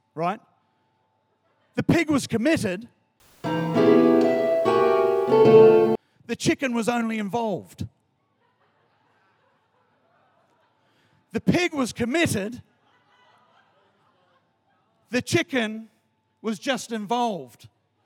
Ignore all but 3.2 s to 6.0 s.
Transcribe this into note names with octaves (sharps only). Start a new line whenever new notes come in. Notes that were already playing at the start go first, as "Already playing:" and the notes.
E3 D#4 A#5
B3 C#4 E4 G4 G#4
E5
F#4 G4 A#4 G5 G#5
B3 C#4 A4
D#3 A3 F4 A4